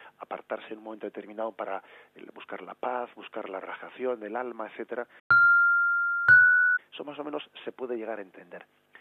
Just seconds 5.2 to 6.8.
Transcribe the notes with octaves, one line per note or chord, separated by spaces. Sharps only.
F6
F#6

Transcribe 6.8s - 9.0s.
Eso más o menos se puede llegar a entender.